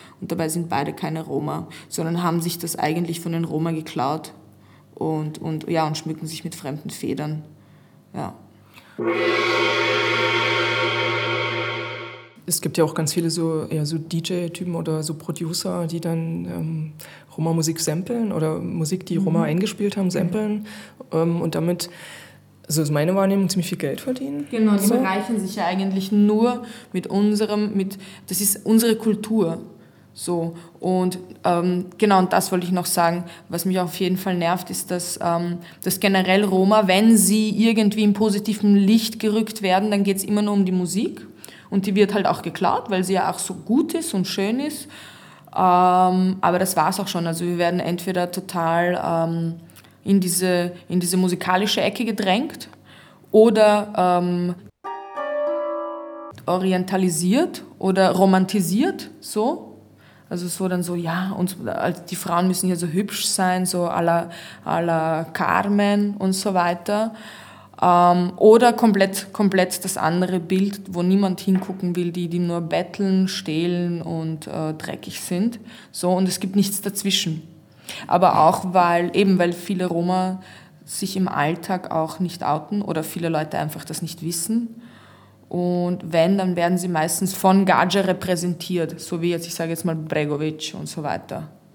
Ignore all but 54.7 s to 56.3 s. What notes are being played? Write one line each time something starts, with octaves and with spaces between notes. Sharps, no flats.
G4 G#5 A#5
C#4 D5 G#5
E4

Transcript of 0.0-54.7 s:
Und dabei sind beide keine Roma, sondern haben sich das eigentlich von den Roma geklaut und, und, ja, und schmücken sich mit fremden Federn. Ja. Es gibt ja auch ganz viele so, eher so DJ-Typen oder so Producer, die dann ähm, Roma-Musik samplen oder Musik, die Roma Mhm. eingespielt haben, samplen ähm, und damit, also ist meine Wahrnehmung, ziemlich viel Geld verdienen. Genau, die So. bereichern sich ja eigentlich nur mit unserem, mit, das ist unsere Kultur. So, und ähm, genau, und das wollte ich noch sagen. Was mich auf jeden Fall nervt, ist, dass, ähm, dass generell Roma, wenn sie irgendwie im positiven Licht gerückt werden, dann geht es immer nur um die Musik. Und die wird halt auch geklaut, weil sie ja auch so gut ist und schön ist. Ähm, aber das war es auch schon. Also wir werden entweder total ähm, in, diese, in diese musikalische Ecke gedrängt oder ähm,